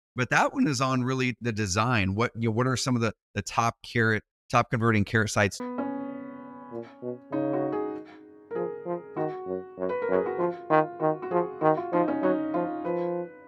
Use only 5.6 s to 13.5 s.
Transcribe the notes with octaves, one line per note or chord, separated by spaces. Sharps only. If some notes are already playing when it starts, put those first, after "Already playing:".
Already playing: B3
C#4
A#2
B2
C#3 D#4
F#4
G#4
A#4
F3 G#4
F3
D#3 F#4
F#2
F#2
B4
A#4
F#2
G#4
F#4
F3 F4
D#3 F4
D#3 F#4
F#4
F3 G#4
D#3 F#4
F4
F3 D#4
C#4
F#3 D#4
F3 F4
F3 B4